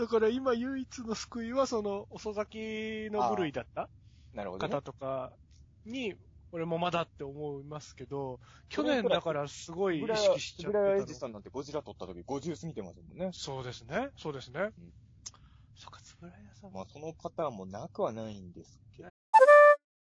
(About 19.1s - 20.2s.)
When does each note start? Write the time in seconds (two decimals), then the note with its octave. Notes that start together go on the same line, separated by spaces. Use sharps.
19.34 A5
19.40 C5
19.46 D5